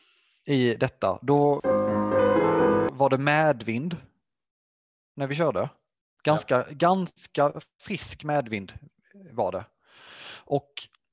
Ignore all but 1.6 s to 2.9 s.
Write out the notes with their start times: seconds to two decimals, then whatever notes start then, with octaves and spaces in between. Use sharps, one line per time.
1.64 G#1 C5
1.88 G#2
2.11 G#1 C5
2.19 B4
2.26 C5
2.35 E3 G#4
2.43 A4
2.51 A#4
2.58 G#1 B4